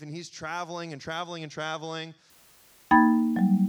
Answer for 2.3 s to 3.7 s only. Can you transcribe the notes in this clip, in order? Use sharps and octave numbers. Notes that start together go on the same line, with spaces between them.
A#3 D#4 G5 B5 G#6 A6
F#3 G3